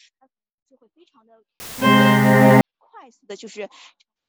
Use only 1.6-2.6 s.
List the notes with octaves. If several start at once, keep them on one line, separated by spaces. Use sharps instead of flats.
C3 G#3 C4 C5